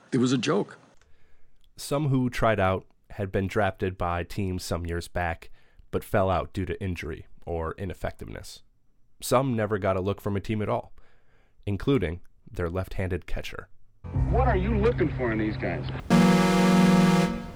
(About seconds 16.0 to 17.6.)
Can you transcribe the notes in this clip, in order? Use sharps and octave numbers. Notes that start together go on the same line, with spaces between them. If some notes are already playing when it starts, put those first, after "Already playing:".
E3 F#3 A#3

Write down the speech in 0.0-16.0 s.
It was a joke. Some who tried out had been drafted by teams some years back, but fell out due to injury or ineffectiveness. Some never got a look from a team at all, including their left handed catcher. What are you looking for in these guys?